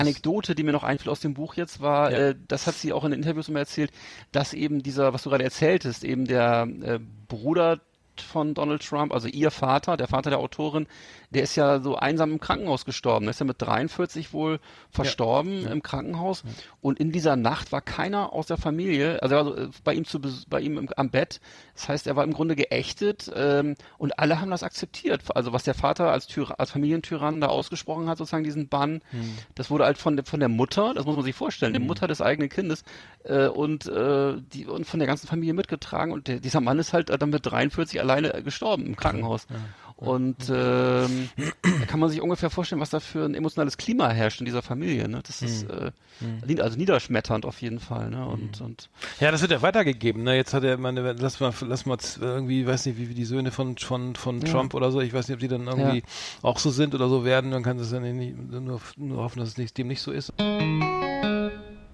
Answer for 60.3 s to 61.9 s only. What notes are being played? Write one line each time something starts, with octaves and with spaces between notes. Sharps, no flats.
G#3
D#3
F#4
C#4
G#3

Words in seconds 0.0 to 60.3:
Anekdote, die mir noch einfiel aus dem Buch jetzt war, Ja. äh, das hat sie auch in den Interviews immer erzählt, dass eben dieser, was du gerade erzähltest, eben der äh, Bruder von Donald Trump, also ihr Vater, der Vater der Autorin, der ist ja so einsam im Krankenhaus gestorben. Der ist ja mit 43 wohl verstorben im Krankenhaus. Und in dieser Nacht war keiner aus der Familie, also er war so, äh, bei ihm zu bei ihm im, am Bett. Das heißt, er war im Grunde geächtet ähm, und alle haben das akzeptiert. Also was der Vater als, Tyra als Familientyrann da ausgesprochen hat, sozusagen diesen Bann, das wurde halt von der, von der Mutter, das muss man sich vorstellen, der Mutter des eigenen Kindes äh, und äh, die und von der ganzen Familie mitgetragen. Und der, dieser Mann ist halt dann mit 43 alleine äh, gestorben im Krankenhaus. Und ähm, da kann man sich ungefähr vorstellen, was da für ein emotionales Klima herrscht in dieser Familie. Ne? Das ist äh, nied- also niederschmetternd auf jeden Fall. Ne? Und, und Ja, das wird ja weitergegeben. Ne? Jetzt hat er, meine, lass mal, lass mal irgendwie, weiß nicht, wie, wie die Söhne von von von Ja. Trump oder so. Ich weiß nicht, ob die dann irgendwie Ja. auch so sind oder so werden. Dann kann es ja nicht, nur, nur hoffen, dass es nicht, dem nicht so ist.